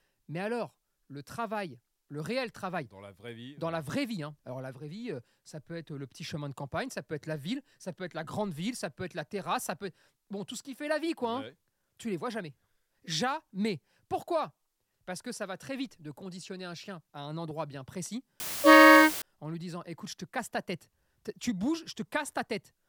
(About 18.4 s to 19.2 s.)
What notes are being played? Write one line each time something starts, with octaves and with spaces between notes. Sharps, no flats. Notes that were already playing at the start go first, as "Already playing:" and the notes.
D#4 C#5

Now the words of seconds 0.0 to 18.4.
Mais alors, le travail, le réel travail, Dans la vraie vie. dans la vraie vie. hein. Alors la vraie vie, euh, ça peut être le petit chemin de campagne, ça peut être la ville, ça peut être la grande ville, ça peut être la terrasse, ça peut être... Bon, tout ce qui fait la vie, quoi. hein. Tu les vois jamais. Jamais. Pourquoi? Parce que ça va très vite de conditionner un chien à un endroit bien précis